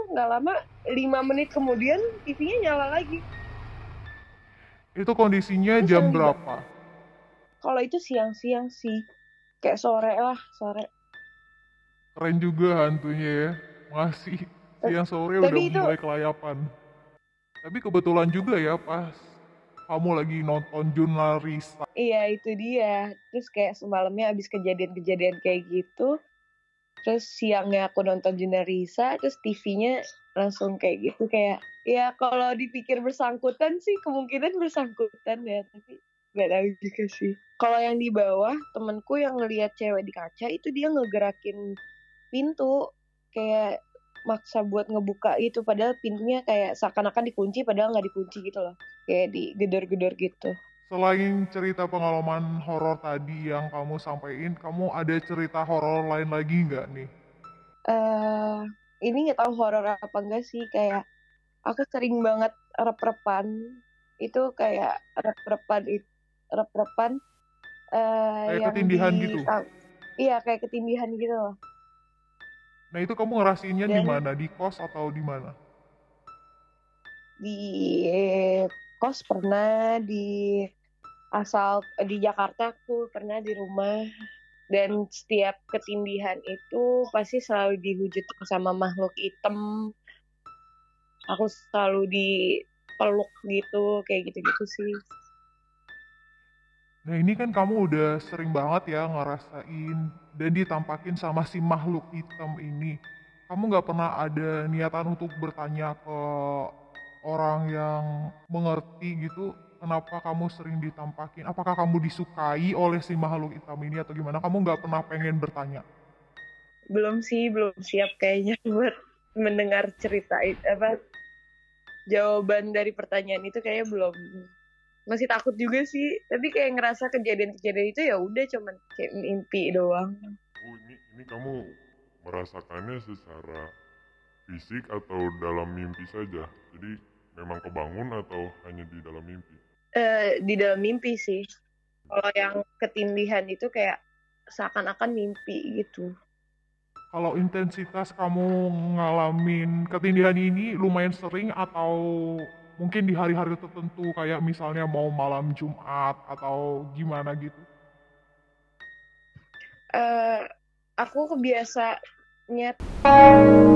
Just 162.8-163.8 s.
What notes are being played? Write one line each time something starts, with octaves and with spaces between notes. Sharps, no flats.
A#2 G#3 C#4 D#4